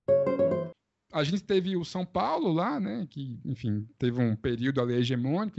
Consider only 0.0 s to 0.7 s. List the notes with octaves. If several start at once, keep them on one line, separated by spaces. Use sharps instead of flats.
C#3 C#5
C#4 C5
E3 C#5
C5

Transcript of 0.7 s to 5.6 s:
A gente teve o São Paulo lá, né, que enfim teve um período ali hegemônico